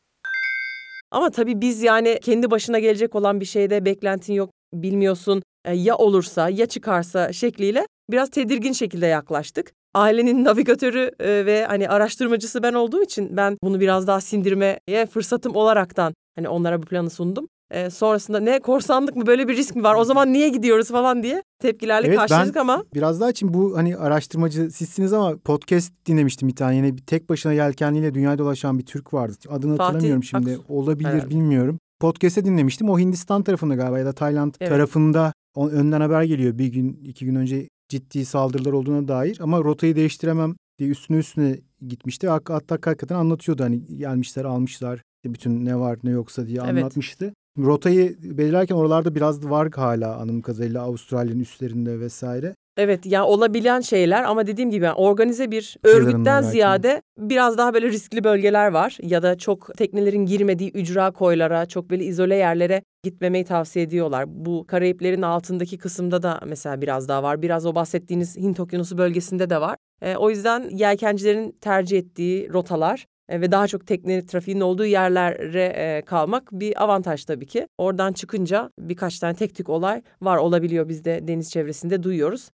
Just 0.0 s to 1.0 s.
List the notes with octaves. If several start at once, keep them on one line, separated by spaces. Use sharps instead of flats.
G6
C7
C#7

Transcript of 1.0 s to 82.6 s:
Ama tabii biz yani kendi başına gelecek olan bir şeyde beklentin yok, bilmiyorsun. E, ya olursa ya çıkarsa şekliyle biraz tedirgin şekilde yaklaştık. Ailenin navigatörü e, ve hani araştırmacısı ben olduğum için ben bunu biraz daha sindirmeye fırsatım olaraktan hani onlara bu planı sundum. E, sonrasında ne korsanlık mı böyle bir risk mi var o zaman niye gidiyoruz falan diye tepkilerle evet, karşıladık ama. Biraz daha için bu hani araştırmacı sizsiniz ama podcast dinlemiştim bir tane yine bir tek başına yelkenliyle dünyada dolaşan bir Türk vardı. Adını Fatih hatırlamıyorum şimdi Aksu. olabilir Herhalde. bilmiyorum. Podcast'e dinlemiştim o Hindistan tarafında galiba ya da Tayland evet. tarafında önden haber geliyor bir gün iki gün önce ciddi saldırılar olduğuna dair ama rotayı değiştiremem diye üstüne üstüne gitmişti. Hatta hakikaten anlatıyordu hani gelmişler almışlar bütün ne var ne yoksa diye evet. anlatmıştı. Rotayı belirlerken oralarda biraz var hala anım kadarıyla Avustralya'nın üstlerinde vesaire. Evet ya olabilen şeyler ama dediğim gibi organize bir örgütten ziyade biraz daha böyle riskli bölgeler var ya da çok teknelerin girmediği ücra koylara, çok böyle izole yerlere gitmemeyi tavsiye ediyorlar. Bu Karayiplerin altındaki kısımda da mesela biraz daha var. Biraz o bahsettiğiniz Hint Okyanusu bölgesinde de var. E, o yüzden yelkencilerin tercih ettiği rotalar ve daha çok tekne trafiğinin olduğu yerlere e, kalmak bir avantaj tabii ki. Oradan çıkınca birkaç tane tek tük olay var olabiliyor biz de deniz çevresinde duyuyoruz.